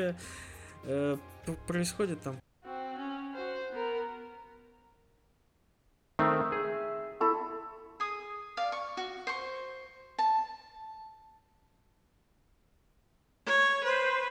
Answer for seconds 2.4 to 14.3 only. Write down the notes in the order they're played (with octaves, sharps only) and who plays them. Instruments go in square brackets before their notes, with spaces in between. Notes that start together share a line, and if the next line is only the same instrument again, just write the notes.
[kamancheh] C4 F#4
C#4
F#4 C5
B3 A#4
[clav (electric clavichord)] D#3 A3 C4 [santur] E5
[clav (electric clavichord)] G#4
[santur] E4 A4 C#6
[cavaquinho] G#4 D#6
D5 F5
C#6
F#4
C5 C#6
A5
[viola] C#5
[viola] B4 [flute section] C5